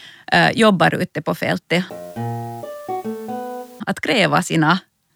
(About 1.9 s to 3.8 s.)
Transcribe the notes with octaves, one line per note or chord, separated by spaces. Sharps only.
F2
A#2
D5
F#4
A3
B3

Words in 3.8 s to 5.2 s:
Att kräva sina